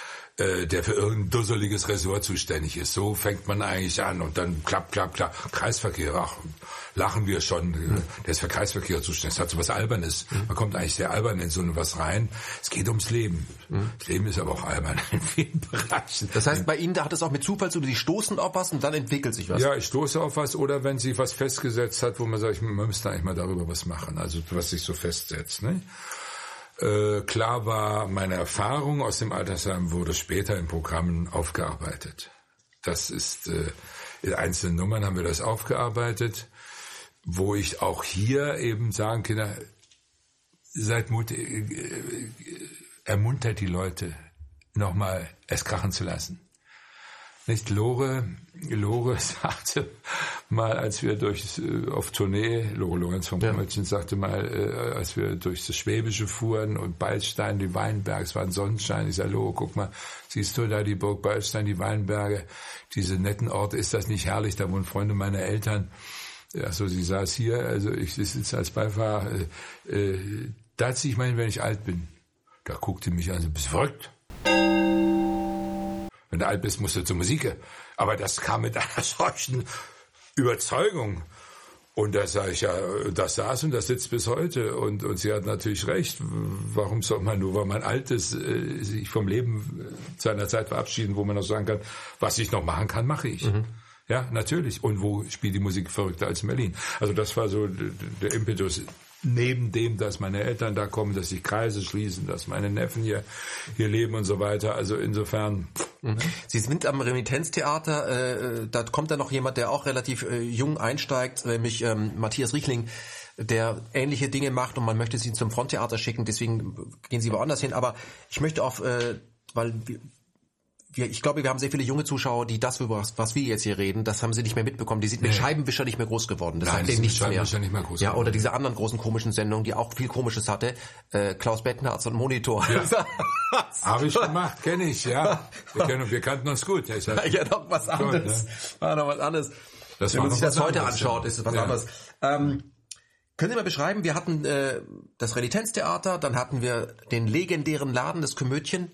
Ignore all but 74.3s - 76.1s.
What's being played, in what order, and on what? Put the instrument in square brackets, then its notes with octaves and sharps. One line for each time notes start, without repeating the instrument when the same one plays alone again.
[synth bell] G3 E4 D5 G5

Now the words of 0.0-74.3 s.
äh, der für irgendein dusseliges Ressort zuständig ist. So fängt man eigentlich an und dann klapp, klapp, klapp. Kreisverkehr, ach, lachen wir schon. Mhm. Der ist für Kreisverkehr zuständig. Das hat so was Albernes. Mhm. Man kommt eigentlich sehr albern in so was rein. Es geht ums Leben. Mhm. Das Leben ist aber auch albern in vielen Bereichen. Das heißt, bei Ihnen, da hat es auch mit Zufall zu, Sie stoßen auf was und dann entwickelt sich was. Ja, ich stoße auf was oder wenn sich was festgesetzt hat, wo man sagt, man müsste eigentlich mal darüber was machen. Also was sich so festsetzt. Ne? Äh, klar war, meine Erfahrung aus dem Altersheim wurde später in Programmen aufgearbeitet. Das ist, äh, in einzelnen Nummern haben wir das aufgearbeitet, wo ich auch hier eben sagen kann, seid mutig, äh, ermuntert die Leute, nochmal es krachen zu lassen. Nicht Lore, Lore sagte mal, als wir durch äh, auf Tournee, Lore Lorenz von Kammerchen ja. sagte mal, äh, als wir durch das Schwäbische fuhren und Beilstein, die Weinberge, es war ein Sonnenschein, ich sag, Lore, guck mal, siehst du da die Burg Beilstein, die Weinberge, diese netten Orte, ist das nicht herrlich? Da wohnen Freunde meiner Eltern. Ja, so sie saß hier, also ich sitze als Beifahrer, äh, äh, da ziehe ich meinen, wenn ich alt bin. Da guckte mich an, so bist verrückt.